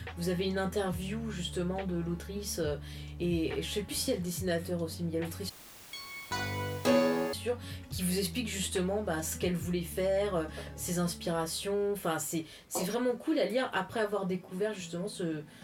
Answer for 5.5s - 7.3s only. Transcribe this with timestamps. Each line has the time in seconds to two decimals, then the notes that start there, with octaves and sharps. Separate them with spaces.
5.93 C#6
6.31 G1 B4 F#5
6.85 E2 G#4 C#5 A5